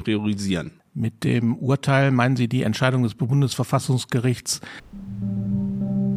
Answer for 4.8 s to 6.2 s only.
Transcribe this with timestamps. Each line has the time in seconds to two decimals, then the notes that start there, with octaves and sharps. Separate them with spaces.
4.93 G3
5.07 A2
5.22 G3
5.37 G3
5.52 C3
5.66 C3
5.81 G3